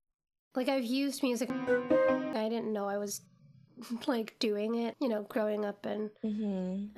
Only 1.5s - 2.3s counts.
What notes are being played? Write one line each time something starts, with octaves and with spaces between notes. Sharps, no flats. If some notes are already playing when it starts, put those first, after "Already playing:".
Already playing: B3 C4
B3 B4
D#4 C5
C4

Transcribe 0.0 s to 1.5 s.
like I've used music.